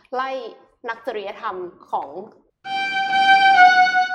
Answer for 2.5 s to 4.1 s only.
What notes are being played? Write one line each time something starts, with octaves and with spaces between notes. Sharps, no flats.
G5
G5
F#5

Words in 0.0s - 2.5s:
ไล่นักจริยธรรมของ